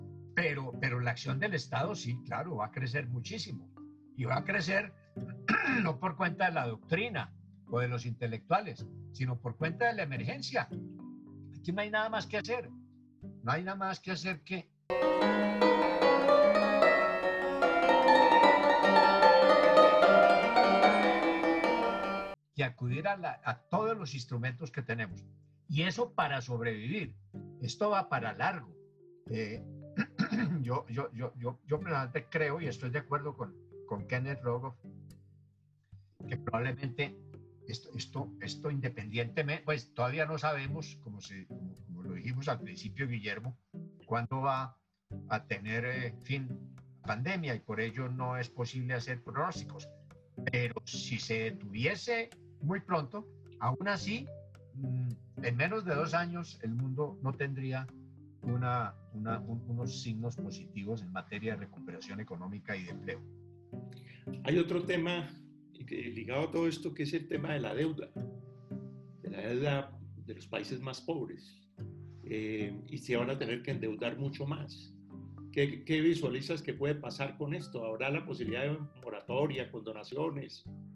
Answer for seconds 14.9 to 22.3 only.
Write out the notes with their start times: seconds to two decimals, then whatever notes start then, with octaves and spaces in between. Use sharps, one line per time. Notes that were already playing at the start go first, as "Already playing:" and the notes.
Already playing: F#3 C5
15.02 D#4
15.21 G#3 B4
15.42 G#3
15.61 D#4 B4
15.82 F3
16.02 C#4 B4
16.22 C#4
16.28 D5
16.43 G#3
16.55 D#5
16.62 C#4
16.82 F#3 E5
17.02 F#3
17.23 F#3
17.42 C#4
17.62 E3 F5
17.82 C4
17.89 A#5
18.02 C4
18.08 A5
18.15 A#5
18.22 E3
18.32 A#5
18.43 D4 B5
18.63 D4
18.70 A#5
18.83 G3 A#5
18.96 A5
19.03 G3
19.22 F3 A5
19.42 D4
19.49 D#5
19.63 F3
19.77 D#5
19.82 F3
20.02 G3 F5
20.23 G3
20.30 F5
20.43 A#3
20.56 F#5
20.63 G3
20.82 G#3 F#5
21.03 E3
21.23 E3
21.43 E3
21.64 A#3
21.83 G3
22.03 G3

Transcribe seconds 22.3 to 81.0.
que acudir a, a todos los instrumentos que tenemos. Y eso para sobrevivir. Esto va para largo. Eh, yo, yo, yo, yo, yo personalmente creo, y estoy de acuerdo con, con Kenneth Rogoff, que probablemente esto, esto, esto independientemente, pues todavía no sabemos, como, se, como, lo dijimos al principio, Guillermo, cuándo va a tener eh, fin pandemia y por ello no es posible hacer pronósticos. Pero si se detuviese muy pronto, aún así, mm, en menos de dos años el mundo no tendría una, unos signos positivos en materia de recuperación económica y de empleo. Hay otro tema ligado a todo esto que es el tema de la deuda, de la deuda de los países más pobres. Eh, y se van a tener que endeudar mucho más. ¿Qué, ¿Qué, visualizas que puede pasar con esto? ¿Habrá la posibilidad de moratoria, con donaciones?